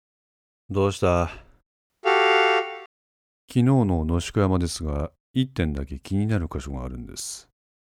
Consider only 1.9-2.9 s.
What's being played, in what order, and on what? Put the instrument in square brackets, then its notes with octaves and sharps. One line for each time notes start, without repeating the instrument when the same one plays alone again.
[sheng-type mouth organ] F#4 G4 A4 F5